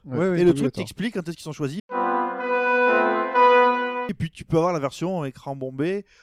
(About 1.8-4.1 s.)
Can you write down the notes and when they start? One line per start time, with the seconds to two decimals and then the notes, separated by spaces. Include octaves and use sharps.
1.91 G3 B3 C4 F4 B4
2.39 B3 B4
2.87 A3 C4 F4
3.35 B3 B4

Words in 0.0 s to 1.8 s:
Ouais, ouais, et le truc t'explique quand est-ce qu'ils sont choisis.